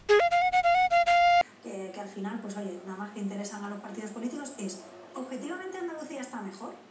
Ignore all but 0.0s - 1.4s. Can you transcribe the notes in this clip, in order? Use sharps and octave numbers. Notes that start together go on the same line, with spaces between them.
G#4
F5
F5
F#5
F#5
F5
F#5
F5
F5